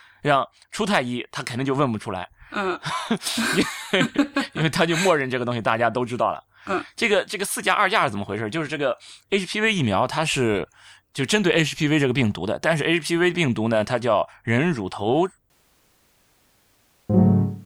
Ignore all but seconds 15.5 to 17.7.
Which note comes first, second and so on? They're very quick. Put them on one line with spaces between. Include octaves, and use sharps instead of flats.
G#2 F#3 A3 C#3